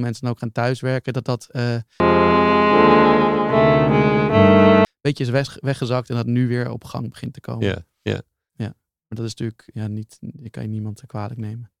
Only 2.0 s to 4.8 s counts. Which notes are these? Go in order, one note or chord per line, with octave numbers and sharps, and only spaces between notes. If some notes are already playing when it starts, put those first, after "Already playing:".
Already playing: F2 C3 F3 G#3
D#2 D3 F3
D2 C3 D#3 A3
G#3
G2 D#3 A3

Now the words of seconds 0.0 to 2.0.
mensen ook gaan thuiswerken, dat dat eh, een